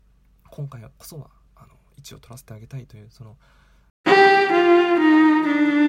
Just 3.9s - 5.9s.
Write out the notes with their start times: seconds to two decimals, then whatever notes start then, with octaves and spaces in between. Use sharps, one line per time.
4.06 G4
4.52 F4
5.00 D#4
5.47 D4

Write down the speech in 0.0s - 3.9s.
今回はこそはあの1位を取らせてあげたいというその